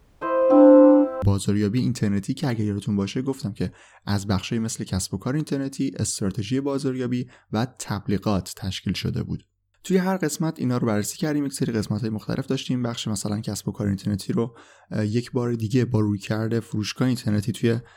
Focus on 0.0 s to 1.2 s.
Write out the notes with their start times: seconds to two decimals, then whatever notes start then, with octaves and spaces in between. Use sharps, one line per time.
0.21 E4 C5 D#5
0.50 C4 D4 E4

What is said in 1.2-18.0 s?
بازاریابی اینترنتی که اگر یادتون باشه گفتم که از بخشی مثل کسب و کار اینترنتی استراتژی بازاریابی و تبلیغات تشکیل شده بود. توی هر قسمت اینا رو بررسی کردیم. یک سری قسمت های مختلف داشتیم. بخش مثلا کسب و کار اینترنتی رو یک بار دیگه با روی کرده فروشگاه اینترنتی توی